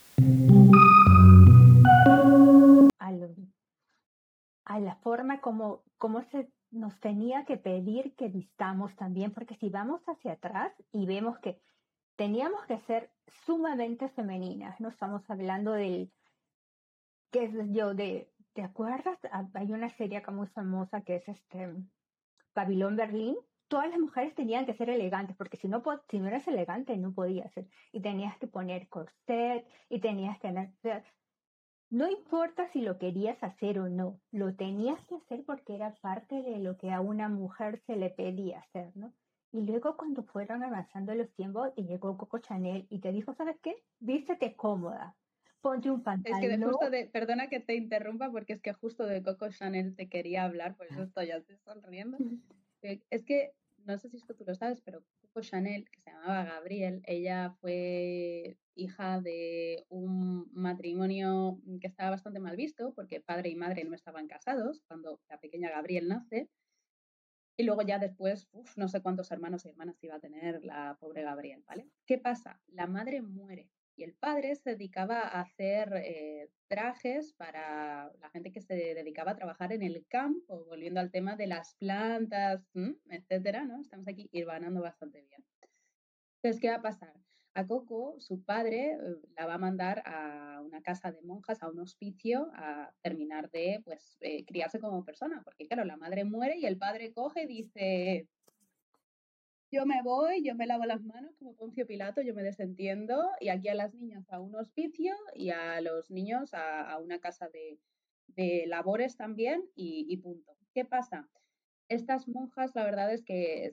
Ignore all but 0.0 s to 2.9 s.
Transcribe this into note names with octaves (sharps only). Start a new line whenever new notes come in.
C3
G3
D#6
F#2
B2
F#5
C#4